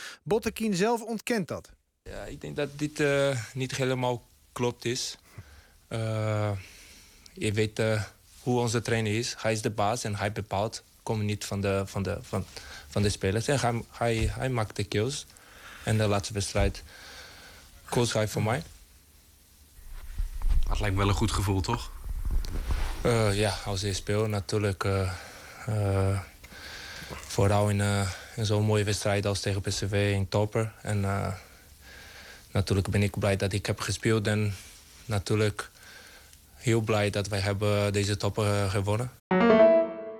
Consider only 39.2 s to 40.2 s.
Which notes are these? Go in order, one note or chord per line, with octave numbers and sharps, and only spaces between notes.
F#3
A#3
A3
E4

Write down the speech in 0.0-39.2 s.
Bottekin zelf ontkent dat. Ja, ik denk dat dit eh, niet helemaal klopt is. Eh, je weet eh, hoe onze trainer is. Hij is de baas en hij bepaalt. Komt niet van de, van de, van, van de spelers. En hij, hij, hij maakt de kills. En de laatste wedstrijd koos hij voor mij. Dat lijkt me wel een goed gevoel, toch? Eh, ja, als je speelt natuurlijk. eh, eh, vooral in, in zo'n mooie wedstrijd als tegen PSV in topper. En eh, natuurlijk ben ik blij dat ik heb gespeeld. En natuurlijk heel blij dat wij hebben deze topper eh, gewonnen.